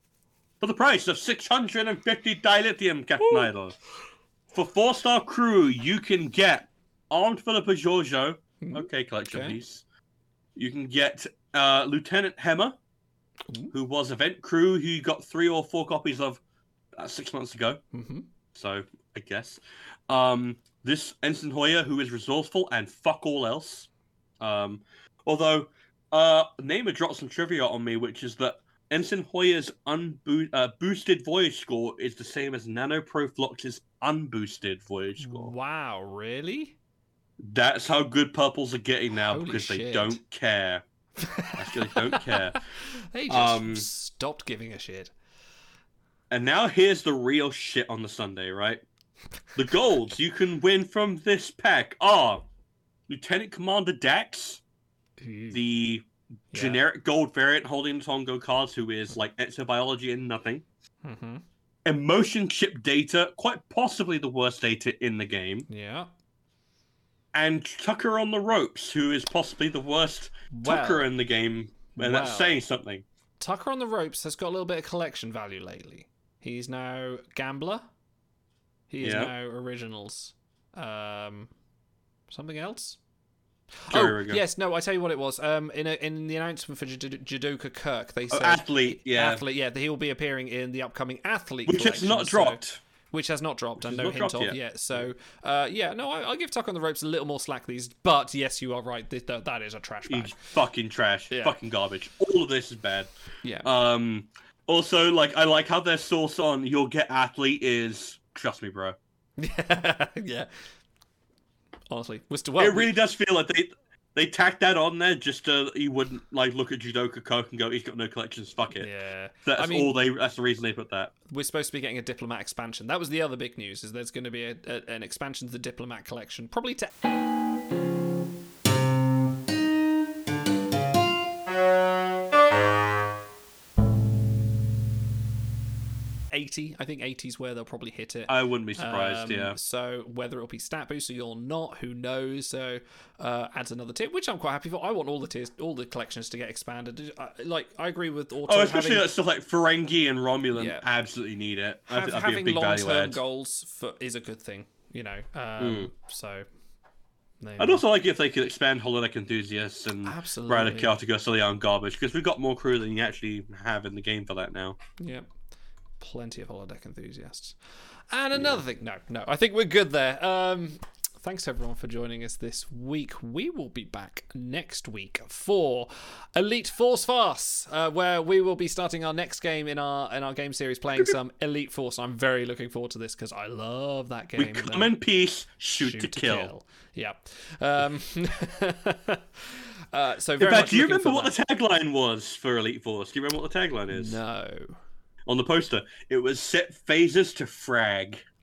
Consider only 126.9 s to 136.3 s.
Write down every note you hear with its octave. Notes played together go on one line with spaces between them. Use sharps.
A#3 D#4 B4 G5 G#5
C#3 F3
C3
D#4
D3
G2
C#3
F4
F#3
D4
G#2
C2 A2 G#3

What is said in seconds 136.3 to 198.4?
80. I think 80 is where they'll probably hit it. I wouldn't be surprised. Um, yeah. So whether it'll be stat boost or not, who knows? So uh, adds another tier, which I'm quite happy for. I want all the tiers, all the collections to get expanded. I, like I agree with Auto. Oh, especially having, that stuff like Ferengi and Romulan Yeah. absolutely need it. I have- think that'd be a having big value long-term for, is a good thing. You know. Um, Mm. So. I'd also like if they could expand holodeck enthusiasts and Absolutely. Rider Chaotic Oscillion garbage because we've got more crew than you actually have in the game for that now. Yep. Plenty of holodeck enthusiasts. And another thing, no, no, I think we're good there. Um, thanks everyone for joining us this week. We will be back next week for Elite Force Farce, uh, where we will be starting our next game in our in our game series, playing some Elite Force. I'm very looking forward to this because I love that game. We come in peace, shoot, to, kill. Yeah. Um, uh, so In fact, do you remember what that. the tagline was for Elite Force? Do you remember what the tagline is? No. On the poster, it was set phasers to frag.